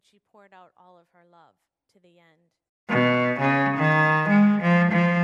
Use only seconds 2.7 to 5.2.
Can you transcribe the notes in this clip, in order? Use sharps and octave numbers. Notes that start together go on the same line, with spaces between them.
B2
C#3
D#3
G#3
F3
F3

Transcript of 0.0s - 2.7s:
she poured out all of her love to the end